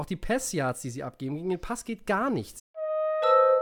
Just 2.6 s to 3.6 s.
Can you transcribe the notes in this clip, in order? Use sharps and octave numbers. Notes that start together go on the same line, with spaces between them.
D#5
B4 C5 A5 E6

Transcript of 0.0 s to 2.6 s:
Auch die Pass-Yards, die sie abgeben, gegen den Pass geht gar nichts.